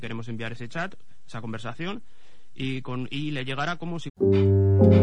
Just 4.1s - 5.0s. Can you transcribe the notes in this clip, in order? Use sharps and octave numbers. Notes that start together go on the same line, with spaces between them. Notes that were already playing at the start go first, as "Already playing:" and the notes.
G2 G3 D4 G4
F3 G#3 C4 G4 C5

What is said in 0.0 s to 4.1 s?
queremos enviar ese chat, esa conversación, y, con, y le llegará como si